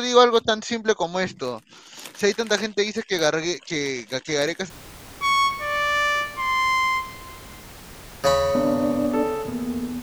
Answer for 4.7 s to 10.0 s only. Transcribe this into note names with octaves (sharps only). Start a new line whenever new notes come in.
C#6
D5
C6
D#2 C#3 C#4 B5
G#1 B3 D4 D5
A4
E2 A#3